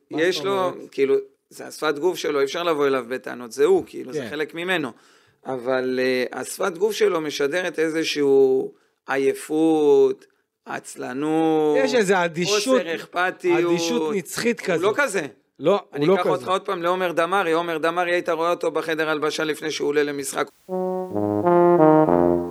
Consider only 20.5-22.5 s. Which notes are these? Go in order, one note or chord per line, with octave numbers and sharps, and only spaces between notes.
F#3
G#2
F3
D#3
F2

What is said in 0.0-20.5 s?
מה יש לו? כאילו, זה השפת גוף שלו, אי אפשר לבוא אליו בטענות, זה הוא, כאילו, זה כן. חלק ממנו. אבל uh, השפת גוף שלו משדרת איזשהו עייפות, עצלנות, יש איזה אדישות, חוסר אכפתיות. אדישות נצחית הוא כזאת. לא כזה. לא, אני הוא לא אקח אותך כזה. עוד פעם לעומר דמארי, עומר דמארי, היית רואה אותו בחדר הלבשה לפני שהוא עולה למשחק